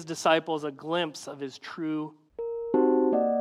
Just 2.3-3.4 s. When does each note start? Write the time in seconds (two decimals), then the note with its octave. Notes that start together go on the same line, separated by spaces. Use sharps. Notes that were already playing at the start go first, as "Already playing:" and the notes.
2.39 A#4
2.74 C4 D#4 F#4 G4 C5 A5
3.12 A#3 D5 D#5 F#5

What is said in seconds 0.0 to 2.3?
disciples a glimpse of his true